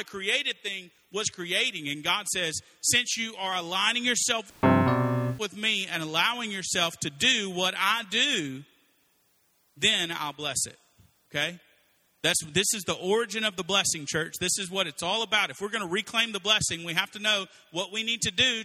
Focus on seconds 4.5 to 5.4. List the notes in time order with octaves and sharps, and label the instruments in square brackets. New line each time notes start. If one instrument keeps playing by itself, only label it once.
[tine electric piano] G2 F3 [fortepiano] C3
[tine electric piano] B2 D5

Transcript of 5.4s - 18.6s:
with me and allowing yourself to do what I do, then I'll bless it. Okay? That's, this is the origin of the blessing, church. This is what it's all about. If we're going to reclaim the blessing, we have to know what we need to do